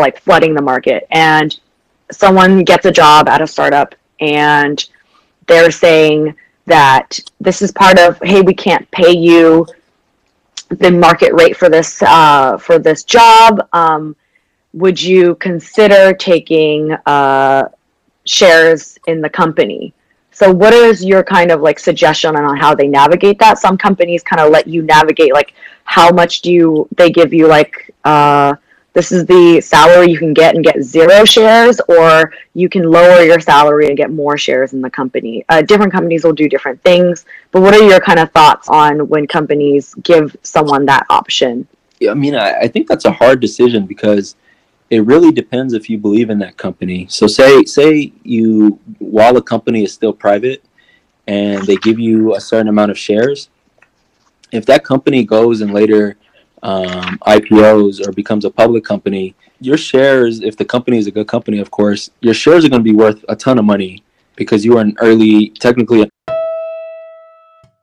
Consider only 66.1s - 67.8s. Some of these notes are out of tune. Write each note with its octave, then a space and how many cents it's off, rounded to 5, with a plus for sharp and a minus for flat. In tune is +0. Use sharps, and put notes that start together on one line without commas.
E5 -20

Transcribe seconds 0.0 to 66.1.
like flooding the market and someone gets a job at a startup and they're saying that this is part of hey we can't pay you the market rate for this uh, for this job. Um, would you consider taking uh, shares in the company? So what is your kind of like suggestion on how they navigate that? Some companies kind of let you navigate like how much do you they give you like uh this is the salary you can get and get zero shares, or you can lower your salary and get more shares in the company. Uh, different companies will do different things, but what are your kind of thoughts on when companies give someone that option? Yeah, I mean, I, I think that's a hard decision because it really depends if you believe in that company. So say say you while the company is still private and they give you a certain amount of shares, if that company goes and later um, IPOs or becomes a public company, your shares, if the company is a good company, of course, your shares are going to be worth a ton of money because you are an early, technically an